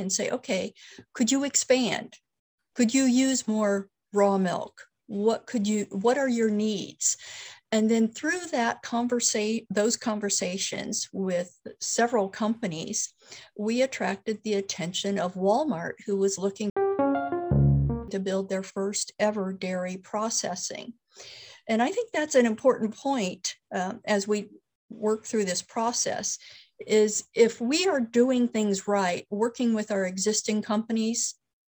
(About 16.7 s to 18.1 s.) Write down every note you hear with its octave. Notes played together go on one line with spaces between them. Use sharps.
G4
C#4
F5
F4
C#2
A#3